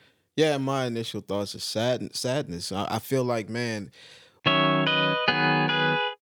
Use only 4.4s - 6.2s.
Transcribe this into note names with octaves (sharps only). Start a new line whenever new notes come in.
D#3 F#3 C#4 C#5 E5
B4 D#5
D#3 F#3 B3 G#4 B4
G#4 B4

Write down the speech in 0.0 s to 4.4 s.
Yeah, my initial thoughts is sad, sadness. I, I feel like, man,